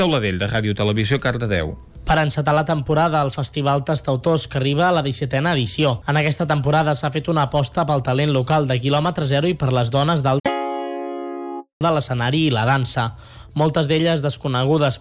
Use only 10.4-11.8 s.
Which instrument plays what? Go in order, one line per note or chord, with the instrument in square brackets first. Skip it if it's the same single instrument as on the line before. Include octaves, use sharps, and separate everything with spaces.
[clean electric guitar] C#4 F4 G#4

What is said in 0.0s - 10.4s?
Auladell, de Ràdio Televisió Cardedeu. Per encetar la temporada, el Festival Tastautors, que arriba a la 17a edició. En aquesta temporada s'ha fet una aposta pel talent local de quilòmetre zero i per les dones dalt